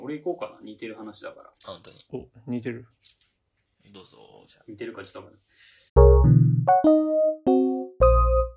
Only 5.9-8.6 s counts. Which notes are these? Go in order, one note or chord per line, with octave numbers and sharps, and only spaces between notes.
C2 G#4 A#4 C#5
B2 D3 E3
C#5 F#5
D#4 D#5
C4 F#4
A#1 C5 D#6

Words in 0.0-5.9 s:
俺行こうかな。似てる話だから。本当に。お、似てる。どうぞ、じゃあ。似てるかちょっとわかんない。